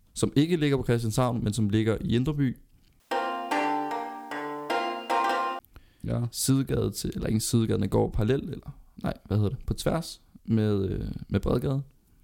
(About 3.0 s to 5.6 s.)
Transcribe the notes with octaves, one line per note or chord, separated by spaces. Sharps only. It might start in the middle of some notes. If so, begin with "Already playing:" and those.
A#3 C4 F4
D3 D4 G4
A#3
D3
A#3 C4 F4
A#3 C4 F4
G4
C4 F4